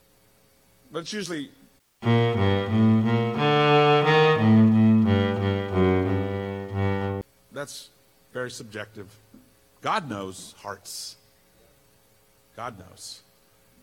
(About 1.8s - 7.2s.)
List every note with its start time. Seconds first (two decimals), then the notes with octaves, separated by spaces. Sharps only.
2.03 A#2
2.38 G2
2.70 A2
3.05 A#2
3.38 D3
4.05 D#3
4.39 A2
4.71 A2
5.06 G2
5.40 G2
5.73 F#2
6.07 G2
6.73 G2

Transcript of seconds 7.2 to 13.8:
that's very subjective. God knows hearts. God knows.